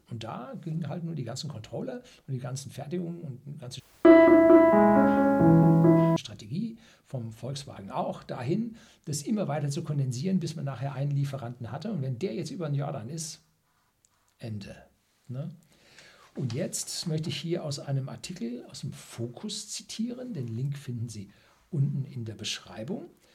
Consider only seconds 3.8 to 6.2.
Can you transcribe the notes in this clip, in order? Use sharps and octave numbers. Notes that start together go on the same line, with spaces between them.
E4
E4
E4
G#3
C#4
C#4
E3
E3
E4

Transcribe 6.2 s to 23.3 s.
Strategie vom Volkswagen auch dahin, das immer weiter zu kondensieren, bis man nachher einen Lieferanten hatte. Und wenn der jetzt über den Jordan ist, Ende. Ne? Und jetzt möchte ich hier aus einem Artikel aus dem Fokus zitieren. Den Link finden Sie unten in der Beschreibung.